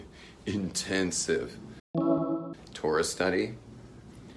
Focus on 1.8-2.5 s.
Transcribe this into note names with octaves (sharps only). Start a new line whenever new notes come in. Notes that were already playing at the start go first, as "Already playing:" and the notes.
E3 C#4 E4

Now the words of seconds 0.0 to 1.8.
intensive